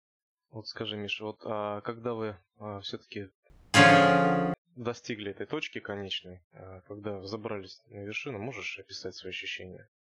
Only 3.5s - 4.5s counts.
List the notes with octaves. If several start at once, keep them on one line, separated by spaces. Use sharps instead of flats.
D3 F3 C#4 F4 G#4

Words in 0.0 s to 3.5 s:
Вот скажи, Миша, вот а когда вы а, все-таки